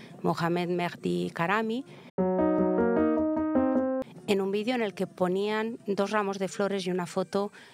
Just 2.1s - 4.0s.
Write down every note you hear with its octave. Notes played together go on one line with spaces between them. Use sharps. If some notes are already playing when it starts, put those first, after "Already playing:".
F#3
D#4
F#3
A#3
D#4
D#4
D#4
C4
C4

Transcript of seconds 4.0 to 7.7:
en un vídeo en el que ponían dos ramos de flores y una foto